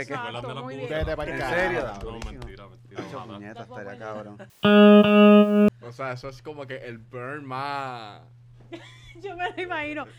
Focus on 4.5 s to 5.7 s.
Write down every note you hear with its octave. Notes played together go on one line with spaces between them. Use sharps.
G#3
G#3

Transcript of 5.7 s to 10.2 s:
O sea, eso es como que el burn más. Yo me lo imagino.